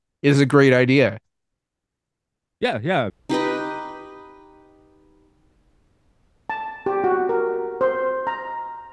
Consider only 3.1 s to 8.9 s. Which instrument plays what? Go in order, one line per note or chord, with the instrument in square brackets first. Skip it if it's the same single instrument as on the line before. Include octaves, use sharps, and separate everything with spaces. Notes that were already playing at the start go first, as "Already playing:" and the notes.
[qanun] D#4 G4 B4 D#5
[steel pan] A5
G4
F#4
A#4
C5
A#5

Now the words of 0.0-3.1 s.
is a great idea. Yeah, yeah,